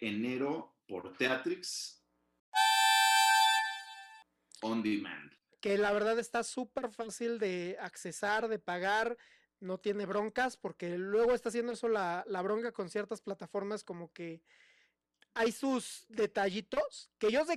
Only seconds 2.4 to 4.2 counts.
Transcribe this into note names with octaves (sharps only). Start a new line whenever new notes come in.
G5 A5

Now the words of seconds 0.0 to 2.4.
enero por Teatrix